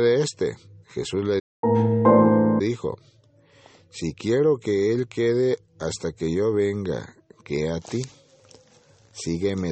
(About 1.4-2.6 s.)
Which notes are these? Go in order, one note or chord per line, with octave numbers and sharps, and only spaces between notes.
A2 A#4 A#5
E3 A3 D4 C5 C6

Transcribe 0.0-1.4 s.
de éste? Jesús le